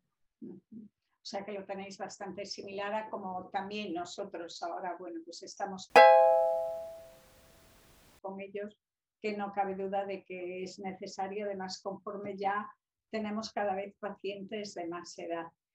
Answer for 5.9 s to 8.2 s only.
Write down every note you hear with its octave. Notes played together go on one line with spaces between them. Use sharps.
C5 E5 G#5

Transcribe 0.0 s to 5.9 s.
O sea que lo tenéis bastante similar a como también nosotros ahora, bueno, pues estamos